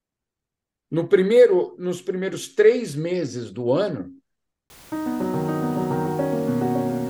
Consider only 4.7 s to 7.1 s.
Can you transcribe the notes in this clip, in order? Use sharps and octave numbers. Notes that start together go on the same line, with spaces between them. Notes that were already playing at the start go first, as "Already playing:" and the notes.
D#4
B3
F#3
D#3
D#4
B3
F#3
D#3
F#4
C#4
A#3
B2
F#4
C#4
A#3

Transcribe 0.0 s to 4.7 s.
No primeiro, nos primeiros três meses do ano,